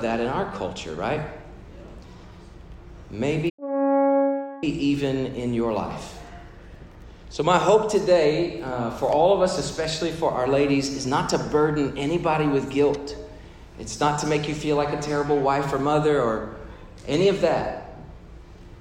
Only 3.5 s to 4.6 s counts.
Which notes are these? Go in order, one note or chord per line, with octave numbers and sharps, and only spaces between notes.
C#4